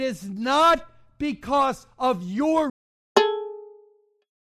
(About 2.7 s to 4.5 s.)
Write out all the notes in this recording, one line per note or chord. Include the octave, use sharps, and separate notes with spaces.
G#4 A4